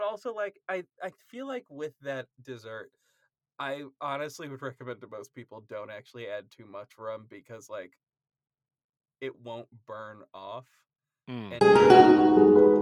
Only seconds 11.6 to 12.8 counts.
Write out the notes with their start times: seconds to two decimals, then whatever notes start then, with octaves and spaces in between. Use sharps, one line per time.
11.61 G#3 G#4
11.75 A#4 B4
11.90 F#4
11.99 D#4
12.18 F#4
12.37 G#3
12.56 B4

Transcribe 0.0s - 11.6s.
also like I I feel like with that dessert I honestly would recommend to most people don't actually add too much rum because like it won't burn off Mm,